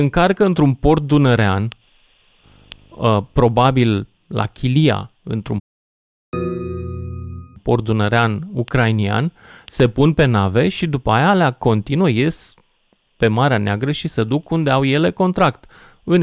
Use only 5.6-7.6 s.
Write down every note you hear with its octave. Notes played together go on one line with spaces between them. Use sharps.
F2 B2 D#6